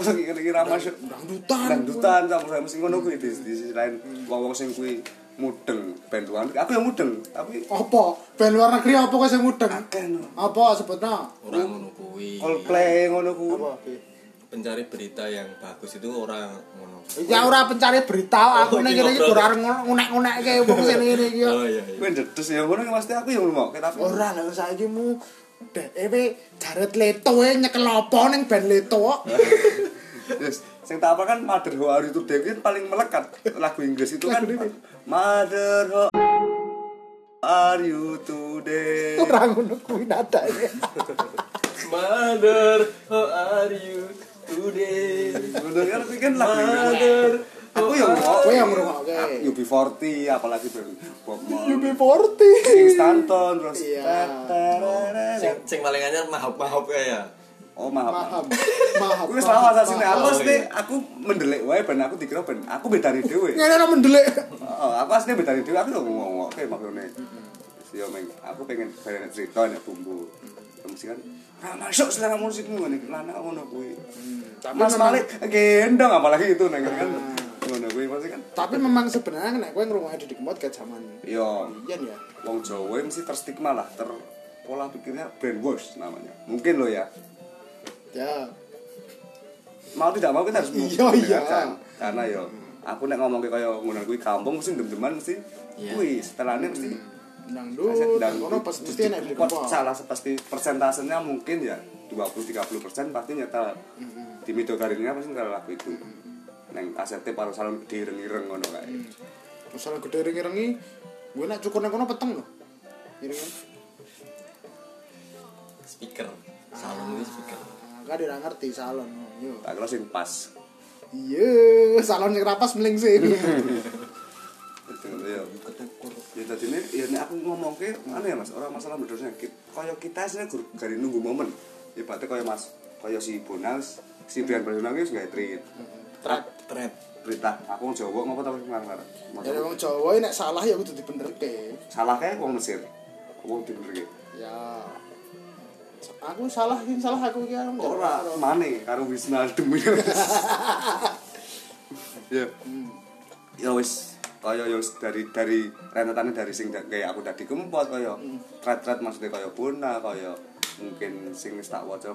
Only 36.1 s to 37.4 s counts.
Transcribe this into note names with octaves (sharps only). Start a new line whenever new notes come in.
G#4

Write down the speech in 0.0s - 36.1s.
lagi kira kira masuk Dangdutan. dangdutan sama saya mesti ngono kuwi di, di sisi lain wong-wong sing kuwi mudeng band luar aku yang mudeng tapi Apa? Band luar negeri apa kok sing mudeng? akeh. Apa sebutnya? Ora ngono kuwi. Coldplay ngono kuwi Apa? Pencari berita yang bagus itu orang ngono. Ya ora pencari berita, aku Oh, ning iki kene iki ora ngunek-ngunekke wong sing ngene iki. ya. Oh iya iya. kuwi ndedes ya ngono mesti aku yang ngomong tapi Ora lho saiki mu dhewe Jared Leto e nyekel apa ning band Leto kok. Yes. Sing tak apa kan Mother How Are You Today itu paling melekat lagu Inggris itu kan Mother How